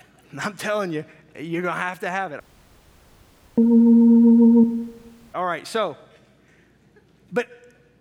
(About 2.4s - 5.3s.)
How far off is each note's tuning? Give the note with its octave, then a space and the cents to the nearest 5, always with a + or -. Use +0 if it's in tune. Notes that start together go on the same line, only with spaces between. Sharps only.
A#3 -5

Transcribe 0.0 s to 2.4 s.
And I'm telling you, you're going to have to have it.